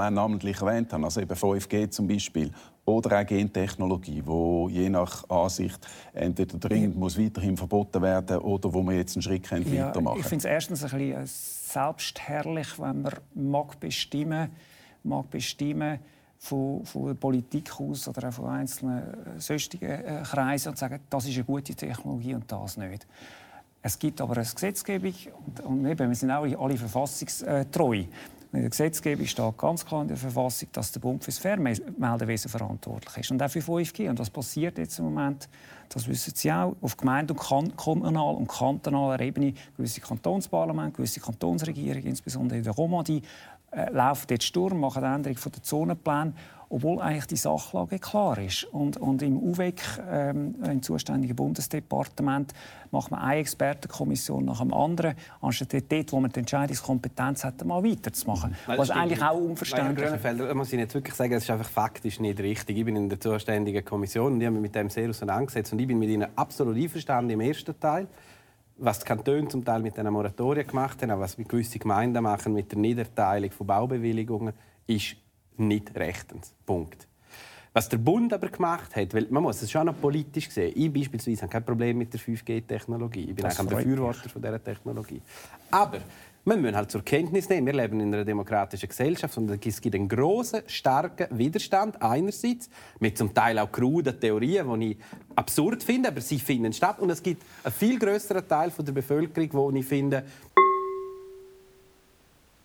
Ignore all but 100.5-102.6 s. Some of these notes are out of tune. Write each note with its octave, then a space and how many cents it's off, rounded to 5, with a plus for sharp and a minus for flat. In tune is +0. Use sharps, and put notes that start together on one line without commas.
G4 -45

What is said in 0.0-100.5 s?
auch namentlich erwähnt habe, also eben 5G zum Beispiel oder auch Gentechnologie, wo je nach Ansicht entweder dringend muss weiterhin verboten werden oder wo man jetzt einen Schritt ja, weitermachen Ich finde es erstens ein bisschen äh, selbstherrlich, wenn man mag bestimmen mag bestimmen von, von der Politik aus oder auch von einzelnen äh, sonstigen äh, Kreisen und sagen, das ist eine gute Technologie und das nicht. Es gibt aber eine Gesetzgebung und, und eben, wir sind auch alle verfassungstreu. In der Gesetzgebung steht ganz klar in der Verfassung, dass der Bund für das Fernmeldewesen verantwortlich ist und auch für 5G. Und was passiert jetzt im Moment? Das wissen Sie auch. Auf Gemeinde- und kommunaler und kantonaler Ebene gewisse Kantonsparlamente, gewisse Kantonsregierungen, insbesondere in der Romandie, äh, laufen jetzt Sturm, machen eine Änderung der Zonenpläne, obwohl eigentlich die Sachlage klar ist. Und, und im UWEC, ähm, im zuständigen Bundesdepartement, macht man eine Expertenkommission nach dem anderen, anstatt dort, wo man die Entscheidungskompetenz hat, mal weiterzumachen. Nein, Was eigentlich auch unverständlich ist. Ich muss ich jetzt wirklich sagen, es ist einfach faktisch nicht richtig. Ich bin in der zuständigen Kommission und ich habe mich mit dem sehr auseinandergesetzt und ich bin mit Ihnen absolut einverstanden im ersten Teil was die Kantone zum Teil mit den Moratorien gemacht haben, auch was gewisse Gemeinden machen mit der Niederteilung von Baubewilligungen, ist nicht rechtens. Punkt. Was der Bund aber gemacht hat, weil man muss es schon noch politisch sehen. Ich beispielsweise habe kein Problem mit der 5G-Technologie. Ich bin eigentlich ein Befürworter von dieser Technologie. Aber wir müssen halt zur Kenntnis nehmen, wir leben in einer demokratischen Gesellschaft und es gibt einen großen, starken Widerstand einerseits mit zum Teil auch kruden Theorien, die ich absurd finde, aber sie finden statt und es gibt einen viel größeren Teil der Bevölkerung, wo ich finde,